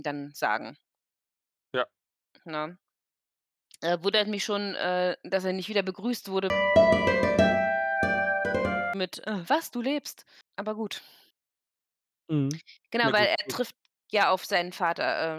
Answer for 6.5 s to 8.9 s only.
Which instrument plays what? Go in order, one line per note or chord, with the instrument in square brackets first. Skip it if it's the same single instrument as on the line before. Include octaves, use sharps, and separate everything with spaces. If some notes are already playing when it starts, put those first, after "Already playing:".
Already playing: [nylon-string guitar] D5 [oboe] B5
[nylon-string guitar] E5
D5
C5
D5
[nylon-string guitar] E5 [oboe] G5
[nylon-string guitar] D5
B4
C5
[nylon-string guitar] D5 [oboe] F5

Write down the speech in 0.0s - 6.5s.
dann sagen? Ja. Ne? Äh, wundert mich schon, äh, dass er nicht wieder begrüßt wurde